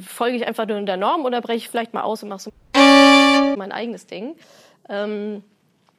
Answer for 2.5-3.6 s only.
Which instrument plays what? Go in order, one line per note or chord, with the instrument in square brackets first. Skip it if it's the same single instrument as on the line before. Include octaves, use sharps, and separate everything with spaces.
[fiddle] C#4 D5